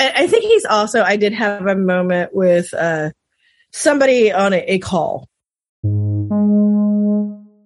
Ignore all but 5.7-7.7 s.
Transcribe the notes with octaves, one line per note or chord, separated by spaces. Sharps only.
G#2
G#3